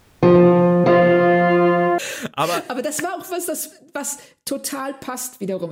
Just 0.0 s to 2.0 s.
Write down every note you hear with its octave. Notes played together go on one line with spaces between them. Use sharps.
F3
F3 F4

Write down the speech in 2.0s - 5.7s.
Aber aber das war auch was, das, was total passt wiederum.